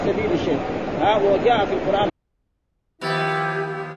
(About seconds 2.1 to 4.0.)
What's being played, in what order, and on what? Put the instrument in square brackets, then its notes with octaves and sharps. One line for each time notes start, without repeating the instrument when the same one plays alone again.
[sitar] D#2 F3 B3 [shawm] E4 [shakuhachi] G4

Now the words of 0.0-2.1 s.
سبيل الشرك. ها وجاء في القرآن